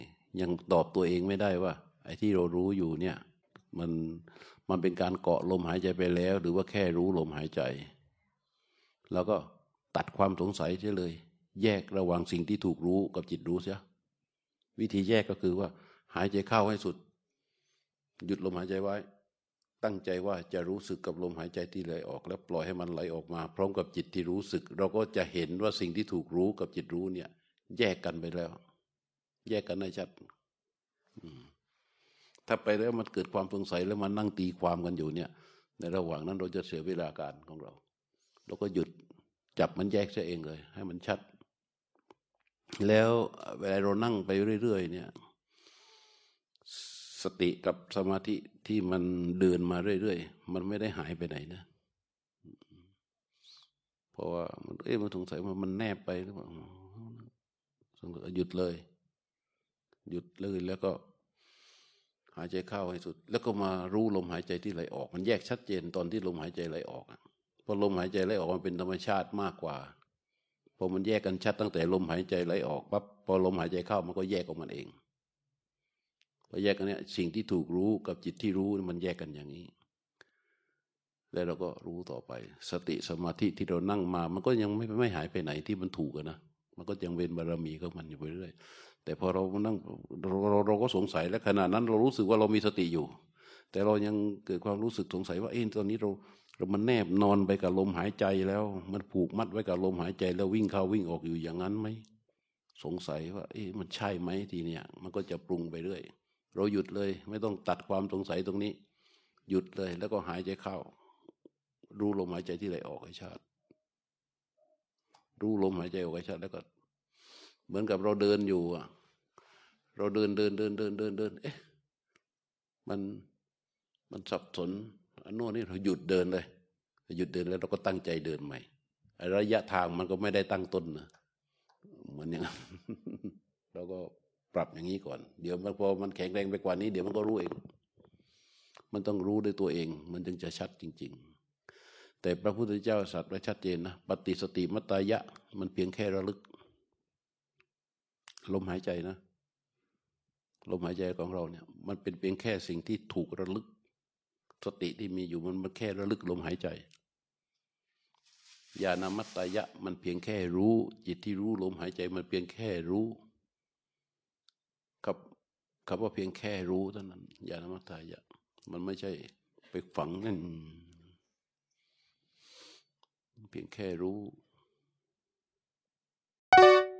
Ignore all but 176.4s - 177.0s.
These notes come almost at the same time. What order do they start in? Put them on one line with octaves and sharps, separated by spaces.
F#5 F#4 D5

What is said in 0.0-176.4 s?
ยังตอบตัวเองไม่ได้ว่าไอ้ที่เรารู้อยู่เนี่ยมันมันเป็นการเกาะลมหายใจไปแล้ว หรือว่าแค่รู้ลมหายใจแล้วก็ตัดความสงสัยเสียเลยแยกระหว่างสิ่งที่ถูกรู้กับจิตรู้เสียวิธีแยกก็คือว่าหายใจเข้าให้สุดหยุดลมหายใจไว้ตั้งใจว่าจะรู้สึกกับลมหายใจที่ไหลออก แล้วปล่อยให้มันไหลออกมา พร้อมกับจิตที่รู้สึก เราก็จะเห็นว่าสิ่งที่ถูกรู้กับจิตรู้เนี่ยแยกกันไปแล้วแยกกันได้ชัดถ้าไปแล้วมันเกิดความสงสัยแล้วมันนั่งตีความกันอยู่เนี่ยในระหว่างนั้นเราจะเสียเวลาการของเราเราก็หยุดจับมันแยกซะเองเลย ให้มันชัดแล้วเวลาเรานั่งไปเรื่อยๆเนี่ยสติกับสมาธิที่มันเดินมาเรื่อยๆ มันไม่ได้หายไปไหนนะเพราะว่ามันเอ๊ะมันสงสัยว่ามันแนบไปหรือเปล่าสงสัยหยุดเลยหยุดเลยแล้วก็หายใจเข้าให้สุด แล้วก็มารู้ลมหายใจที่ไหลออก มันแยกชัดเจนตอนที่ลมหายใจไหลออกเพอลมหายใจไหลออกมันเป็นธรรมชาติมากกว่าพอมันแยกกันชัดตั้งแต่ลมหายใจไหลออกปั๊บพอลมหายใจเข้ามันก็แยกออกมันเองพอแยกกันเนี้ยสิ่งที่ถูกรู้กับจิตที่รู้มันแยกกันอย่างนี้แล้วเราก็รู้ต่อไปสติสมาธิที่เรานั่งมา มันก็ยังไม่ไม่หายไปไหนที่มันถูกนะมันก็ยังเวนบารมีของมันอยู่ไปเรื่อยแต่พอเรานั่งเราเราเราก็สงสัยแล้วขณะนั้นเรารู้สึกว่าเรามีสติอยู่แต่เรายังเกิดความรู้สึกสงสัยว่าเอ๊ะตอนนี้เราเรามันแนบนอนไปกับลมหายใจแล้ว มันผูกมัดไว้กับลมหายใจ แล้ววิ่งเข้าวิ่งออกอยู่อย่างนั้นไหมสงสัยว่า เอ๊ะมันใช่ไหมทีเนี้ยมันก็จะปรุงไปเรื่อยเราหยุดเลย ไม่ต้องตัดความสงสัยตรงนี้หยุดเลย แล้วก็หายใจเข้ารู้ลมหายใจที่ไหลออกให้ชัดรู้ลมหายใจออกให้ชัดแล้วก็เหมือนกับเราเดินอยู่อะเราเดินเดินเดินเดินเดินเดิน เอ๊ะมันมันสับสนอันโน้นนี่เราหยุดเดินเลยหยุดเดินแล้วเราก็ตั้งใจเดินใหม่ระยะทางมันก็ไม่ได้ตั้งต้นนะเหมือนอย่างนั้นเราก็ปรับอย่างนี้ก่อน เดี๋ยวมันพอมันแข็งแรงไปกว่านี้เดี๋ยวมันก็รู้เองมันต้องรู้ด้วยตัวเอง มันจึงจะชัดจริงๆ แต่พระพุทธเจ้าสัตว์ไว้ชัดเจนนะปฏิสติมัตตายะมันเพียงแค่ระลึกลมหายใจนะลมหายใจของเราเนี่ย มันเป็นเพียงแค่สิ่งที่ถูกระลึกสติที่มีอยู่มันมันแค่ระลึกลมหายใจญาณมัตตายะมันเพียงแค่รู้จิตที่รู้ลมหายใจมันเพียงแค่รู้กับคำว่าเพียงแค่รู้เท่านั้นญาณมัตตายะมันไม่ใช่ไปฝังนั่นเพียงแค่รู้